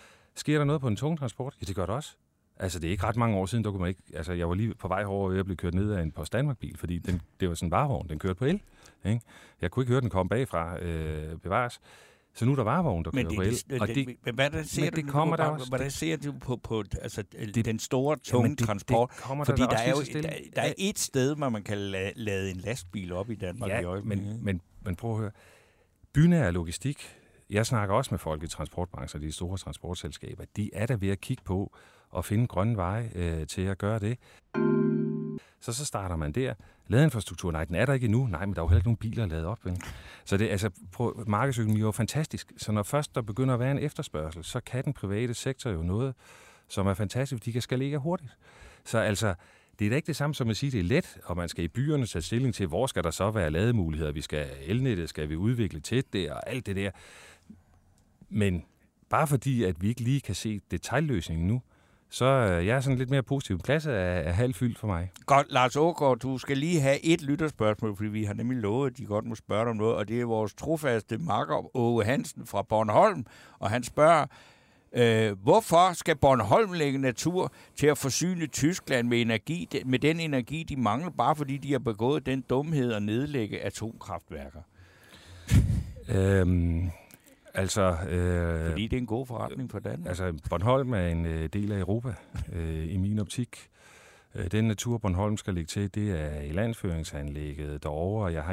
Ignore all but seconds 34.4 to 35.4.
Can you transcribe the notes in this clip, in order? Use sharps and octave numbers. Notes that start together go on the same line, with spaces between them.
D#3 A3 B3 C4 F4 G4